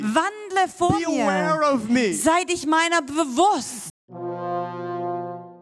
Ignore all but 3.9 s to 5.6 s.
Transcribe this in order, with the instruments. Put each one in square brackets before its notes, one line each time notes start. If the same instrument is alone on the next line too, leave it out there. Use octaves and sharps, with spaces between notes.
[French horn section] B2 F3